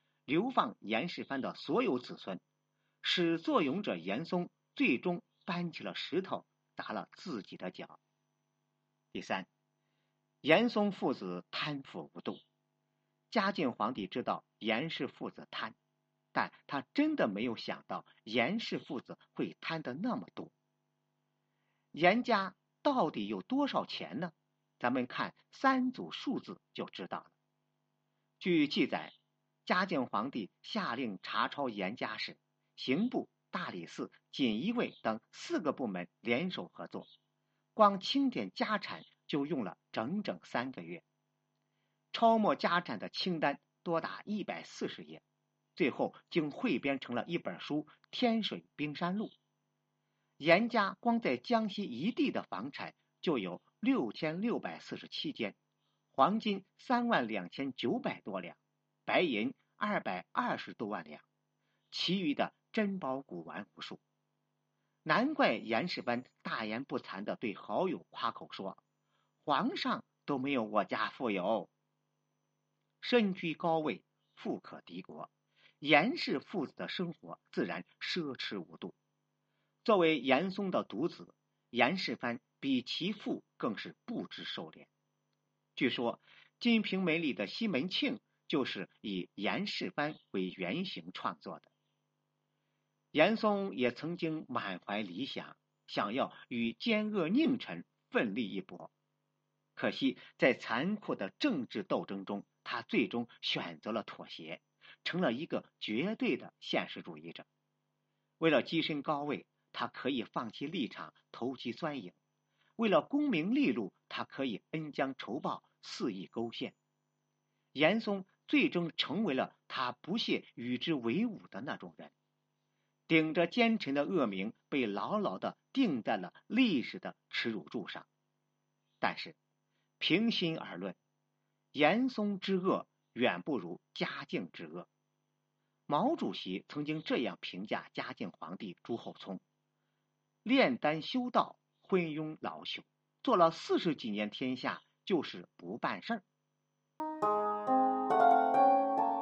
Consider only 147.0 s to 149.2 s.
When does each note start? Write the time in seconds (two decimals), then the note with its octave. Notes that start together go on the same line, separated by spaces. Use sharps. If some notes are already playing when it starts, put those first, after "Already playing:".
Already playing: D#4
147.22 G#3
147.67 C4
148.10 A3 F#5
148.20 F5
148.31 F#5
148.54 C#4 G5
148.97 A#3 A5